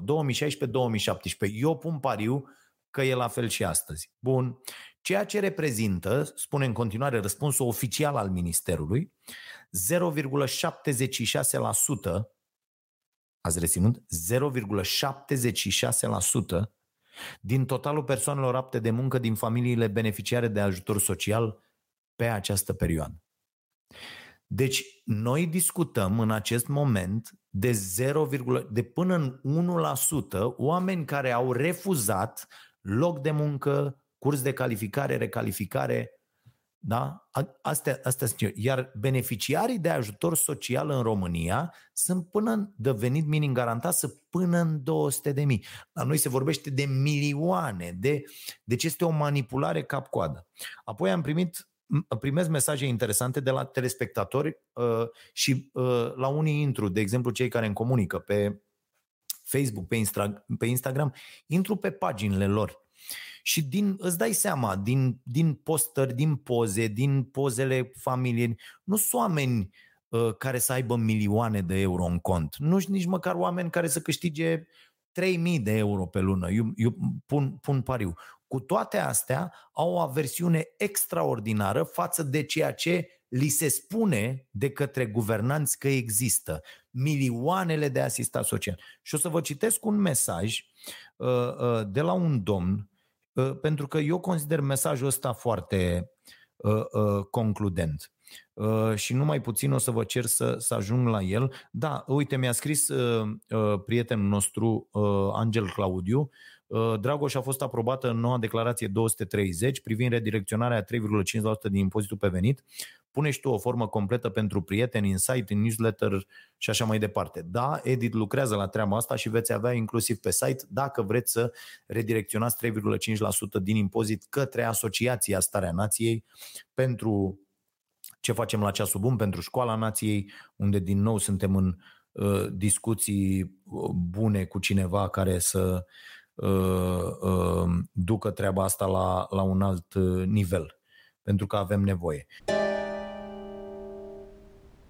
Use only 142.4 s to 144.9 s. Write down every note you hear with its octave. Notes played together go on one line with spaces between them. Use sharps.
G#3 D#4 G4 D5 E5 G#5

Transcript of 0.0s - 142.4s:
2016-2017. Eu pun pariu că e la fel și astăzi. Bun. Ceea ce reprezintă, spune în continuare răspunsul oficial al Ministerului, 0,76%, ați reținut? 0,76% din totalul persoanelor apte de muncă din familiile beneficiare de ajutor social pe această perioadă. Deci, noi discutăm în acest moment de 0, de până în 1% oameni care au refuzat loc de muncă, curs de calificare, recalificare, da? Astea, astea sunt Iar beneficiarii de ajutor social în România sunt până de venit minim garantat să până în 200 de mii. La noi se vorbește de milioane, de, deci este o manipulare cap-coadă. Apoi am primit primesc mesaje interesante de la telespectatori uh, și uh, la unii intru, de exemplu cei care îmi comunică pe Facebook, pe, Instra, pe Instagram, intru pe paginile lor și din, îți dai seama, din, din postări, din poze, din pozele familiei, nu sunt oameni uh, care să aibă milioane de euro în cont. Nu sunt nici măcar oameni care să câștige 3000 de euro pe lună. Eu, eu pun, pun pariu. Cu toate astea, au o aversiune extraordinară față de ceea ce li se spune de către guvernanți că există. Milioanele de asistat social. Și o să vă citesc un mesaj uh, uh, de la un domn, uh, pentru că eu consider mesajul ăsta foarte uh, uh, concludent. Uh, și numai puțin o să vă cer să, să ajung la el. Da, uite, mi-a scris uh, uh, prietenul nostru, uh, Angel Claudiu, uh, Dragoș a fost aprobată în noua declarație 230 privind redirecționarea a 3,5% din impozitul pe venit. Pune și tu o formă completă pentru prieteni în site, în newsletter și așa mai departe. Da, Edit lucrează la treaba asta și veți avea inclusiv pe site dacă vreți să redirecționați 3,5% din impozit către Asociația Starea Nației pentru ce facem la ceasul bun pentru școala nației, unde din nou suntem în uh, discuții uh, bune cu cineva care să uh, uh, ducă treaba asta la, la un alt uh, nivel, pentru că avem nevoie.